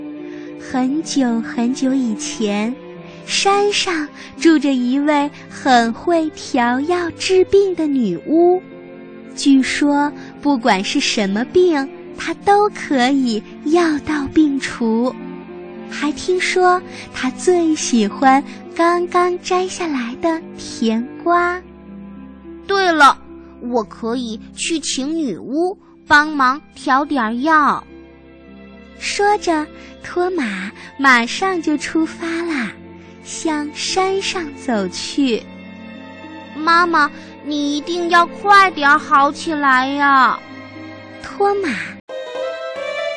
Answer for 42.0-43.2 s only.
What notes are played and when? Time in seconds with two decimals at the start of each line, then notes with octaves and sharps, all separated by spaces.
42.09 C5 D#5
42.26 B4
42.35 C5
42.43 E5
42.76 C#5 D5
42.87 D#5
42.98 E5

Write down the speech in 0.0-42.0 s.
很久很久以前，山上住着一位很会调药治病的女巫。据说，不管是什么病，她都可以药到病除。还听说，她最喜欢刚刚摘下来的甜瓜。对了，我可以去请女巫帮忙调点药。说着，托马马上就出发了，向山上走去。妈妈，你一定要快点好起来呀！托马